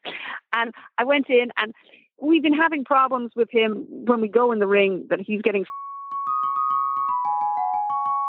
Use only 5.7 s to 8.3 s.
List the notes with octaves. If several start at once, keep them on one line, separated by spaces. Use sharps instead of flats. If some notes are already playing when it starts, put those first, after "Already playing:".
Already playing: C#6
C#6
D#6
C#6
D#6
C#6
C#6
B5
G#5
G#5
F#5
G#5
C#6
C#6